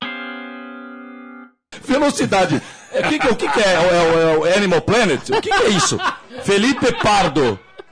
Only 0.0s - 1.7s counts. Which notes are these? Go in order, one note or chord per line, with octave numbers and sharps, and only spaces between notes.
B3 C#4 G4 C5 F5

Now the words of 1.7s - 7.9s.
Velocidade. É, o que, que- o que, que é? É o, é o Animal Planet? O que, que é isso? Felipe Pardo.